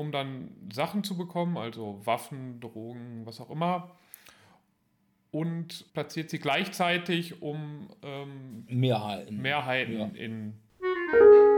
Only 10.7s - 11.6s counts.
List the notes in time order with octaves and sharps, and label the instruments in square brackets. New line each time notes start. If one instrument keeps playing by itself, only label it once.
[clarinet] F#4
F4
D#4
[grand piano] A#4
[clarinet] C#4 [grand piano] G#4